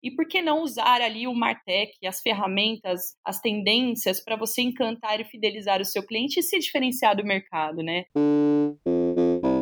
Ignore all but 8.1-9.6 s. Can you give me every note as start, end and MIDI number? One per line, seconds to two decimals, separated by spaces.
8.16 8.66 50
8.86 9.11 41
9.16 9.35 41
9.43 9.59 36